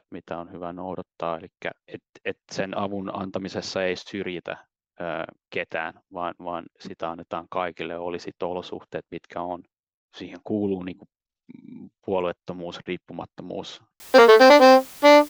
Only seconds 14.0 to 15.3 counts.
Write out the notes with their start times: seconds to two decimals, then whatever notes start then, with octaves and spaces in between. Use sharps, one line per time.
14.15 C4
14.18 A#3
14.29 A3
14.40 C4
14.50 D4
14.61 C4
15.04 D4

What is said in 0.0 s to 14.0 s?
mitä on hyvä noudattaa. Eli et, et sen avun antamisessa ei syrjitä ö, ketään, vaan, vaan sitä annetaan kaikille, olisi olosuhteet, mitkä on. Siihen kuuluu niin kuin puolueettomuus, riippumattomuus,